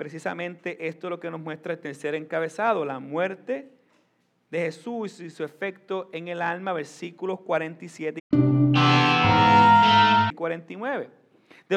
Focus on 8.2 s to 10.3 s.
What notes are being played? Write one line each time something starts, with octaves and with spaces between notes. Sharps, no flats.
C3 D4
E3 B3 G4 A4 C6
G#2 F5 A#5
A3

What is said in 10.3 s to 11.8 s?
y 49. De